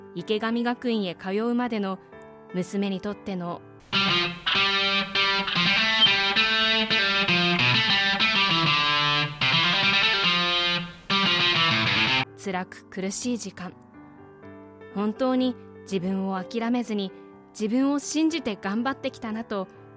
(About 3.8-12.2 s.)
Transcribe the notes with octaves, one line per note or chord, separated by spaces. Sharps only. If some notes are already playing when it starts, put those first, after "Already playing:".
G3
F3
G3
G3
F3
G3
A3
G3
A3
A3
G3
F3
B2
A3
G3
A3
G3
E3
D3
C3
E3
F3
G3
G3
G3
A3
G3
F3
G3
F3
F3
E3
A2
G2
A2
C3